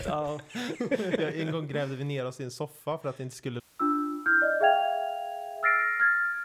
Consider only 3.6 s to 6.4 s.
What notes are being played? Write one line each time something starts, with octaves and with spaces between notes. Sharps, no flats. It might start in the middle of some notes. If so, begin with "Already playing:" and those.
D4 F4 E6
E4 F6 G6
D5 D#5
G#4 E5 F5 G5 G#6 F7
E6 F6 A6 A#6 C7 D7
F6 G#6 A6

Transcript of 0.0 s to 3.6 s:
Ja. Ja, En gång grävde vi ner oss i en soffa för att det inte skulle